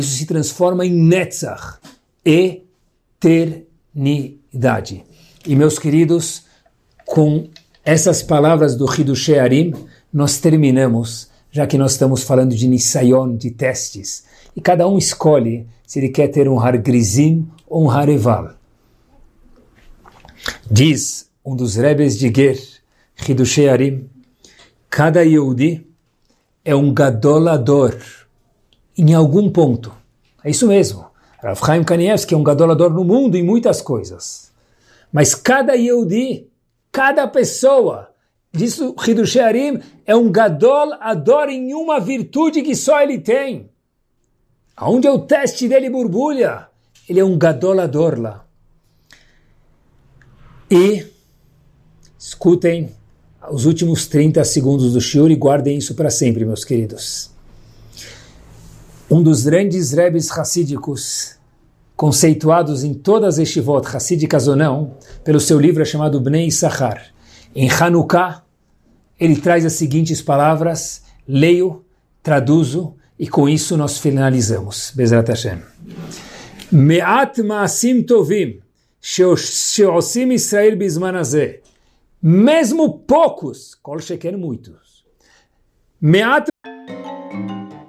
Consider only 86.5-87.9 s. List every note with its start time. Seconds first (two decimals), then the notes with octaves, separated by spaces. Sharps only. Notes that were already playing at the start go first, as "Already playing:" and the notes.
86.64 C4 A4 F5
86.88 F#3 C4 C#4 B4 D#5
87.04 C#5 G#5 A5
87.31 A2 G3 C4 D4 D#4
87.48 G4 G5 C6
87.71 D2 D3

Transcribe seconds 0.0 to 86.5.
isso se transforma em Netzach, eternidade. E meus queridos, com essas palavras do Hidushé Arim, nós terminamos, já que nós estamos falando de Nisayon, de testes, e cada um escolhe se ele quer ter um Har Grizim ou um Har Eval. Diz um dos rebes de Ger, Hidushé Arim, cada Yehudi, é um gadolador em algum ponto. É isso mesmo. Rav Chaim Kanievski é um gadolador no mundo em muitas coisas. Mas cada Yehudi, cada pessoa, diz o Hidush Arim, é um gadolador em uma virtude que só ele tem. Aonde é o teste dele borbulha? Ele é um gadolador lá. E escutem os últimos 30 segundos do Shiur e guardem isso para sempre, meus queridos. Um dos grandes rebes racídicos, conceituados em todas as estivot, racídicas ou não, pelo seu livro chamado Bnei Sahar. Em Hanukkah, ele traz as seguintes palavras, leio, traduzo, e com isso nós finalizamos. Bezrat Hashem. Me'at ma'asim tovim, she'osim Israel bizman mesmo poucos, kol sheker muitos, me'at